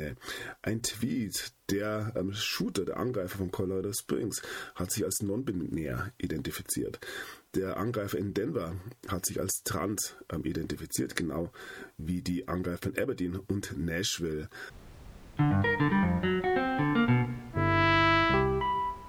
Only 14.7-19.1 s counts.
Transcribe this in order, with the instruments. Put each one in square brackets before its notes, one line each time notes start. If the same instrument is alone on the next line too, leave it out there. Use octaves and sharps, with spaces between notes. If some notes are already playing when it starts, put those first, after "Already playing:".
[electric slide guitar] D3
G2
A#4
D3
G3
F2
F#3
F#4
C4
D3
A#3
B2
[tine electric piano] G1 [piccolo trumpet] E4
[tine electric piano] C2 G4
B5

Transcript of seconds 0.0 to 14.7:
Ein Tweet, der ähm, Shooter, der Angreifer von Colorado Springs, hat sich als non-binär identifiziert. Der Angreifer in Denver hat sich als trans ähm, identifiziert, genau wie die Angreifer in Aberdeen und Nashville.